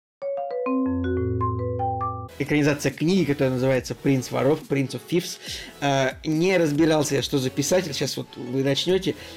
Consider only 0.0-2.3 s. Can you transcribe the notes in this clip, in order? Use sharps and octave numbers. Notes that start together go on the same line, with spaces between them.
C#5
F5
B4
C4
F2
F#4
A2
C6
B4
G5
D6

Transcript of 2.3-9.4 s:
экранизация книги, которая называется «Принц воров», «Prince of Thieves». А, не разбирался я, что за писатель, сейчас вот вы начнете,